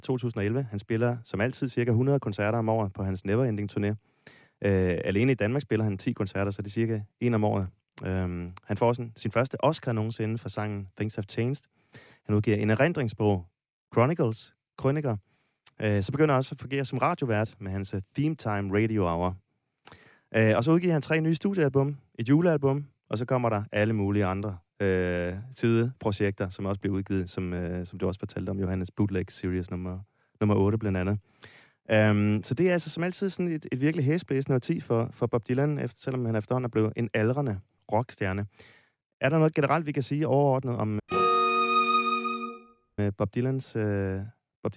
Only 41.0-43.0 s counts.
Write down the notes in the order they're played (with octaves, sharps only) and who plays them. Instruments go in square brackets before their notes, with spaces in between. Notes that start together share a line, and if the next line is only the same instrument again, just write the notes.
[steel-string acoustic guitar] A#3 F#4 [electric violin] D#6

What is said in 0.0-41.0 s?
2011. Han spiller som altid cirka 100 koncerter om året på hans Neverending turné. Øh, alene i Danmark spiller han 10 koncerter, så det er cirka en om året. Øh, han får også sin første Oscar nogensinde for sangen Things Have Changed. Han udgiver en erindringsbog, Chronicles, Krøniker, Øh, så begynder han også at fungere som radiovært med hans øh, Theme Time Radio Hour. Øh, og så udgiver han tre nye studiealbum, et julealbum, og så kommer der alle mulige andre øh, sideprojekter, som også bliver udgivet, som, øh, som du også fortalte om, Johannes Bootleg Series nummer, nummer 8 blandt andet. Um, så det er altså som altid sådan et, et virkelig hæsblæsende årti for, for Bob Dylan, efter, selvom han efterhånden er blevet en aldrende rockstjerne. Er der noget generelt, vi kan sige overordnet om